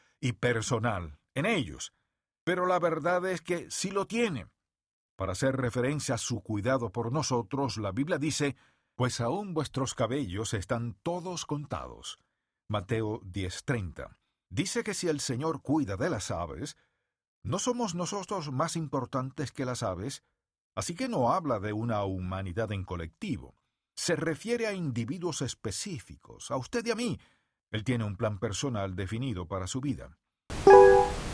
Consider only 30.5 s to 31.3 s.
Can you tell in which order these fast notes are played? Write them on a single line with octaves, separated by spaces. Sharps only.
G4 G#5 B4